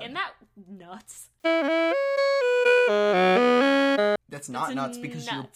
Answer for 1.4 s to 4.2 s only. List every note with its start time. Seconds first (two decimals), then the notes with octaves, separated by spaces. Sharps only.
1.45 E4
1.63 C#4
1.69 E4
1.93 C#5
2.17 C#5
2.42 B4
2.65 B4
2.89 G#3
3.13 F#3
3.37 B3
3.61 C#4
3.97 G#3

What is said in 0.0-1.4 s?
Isn't that nuts?